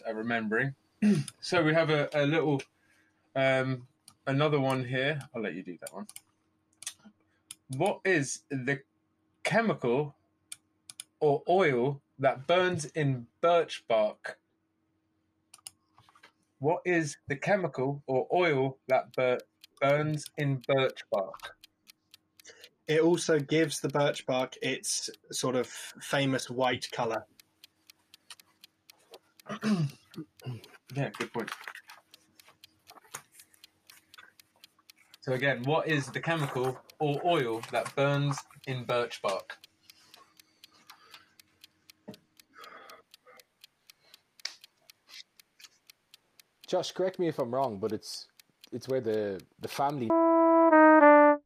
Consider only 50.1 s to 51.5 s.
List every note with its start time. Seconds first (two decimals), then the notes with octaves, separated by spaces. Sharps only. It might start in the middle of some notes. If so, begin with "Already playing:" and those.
Already playing: E4
50.71 D#4
51.01 D4